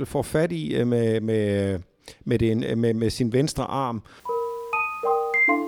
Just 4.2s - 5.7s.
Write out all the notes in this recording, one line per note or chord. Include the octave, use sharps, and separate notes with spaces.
A#4 B5
A5 D#6 D#7
A#4 D5 G5 C6 D#6
C7
D4 E4 A4 F5 C6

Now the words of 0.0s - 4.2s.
får fat i øh, med, med med, den, med, med sin venstre arm,